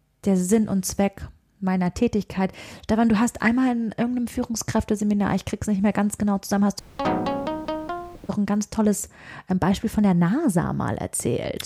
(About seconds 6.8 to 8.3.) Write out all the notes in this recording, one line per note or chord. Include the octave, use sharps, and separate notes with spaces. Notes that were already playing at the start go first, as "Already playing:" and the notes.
C#4
A#1 G#2 F#3 B3 D#4
C#4
D#4
D#4
F4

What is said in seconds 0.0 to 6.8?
der Sinn und Zweck meiner Tätigkeit. Stefan, du hast einmal in irgendeinem Führungskräfteseminar, ich krieg's nicht mehr ganz genau zusammen, hast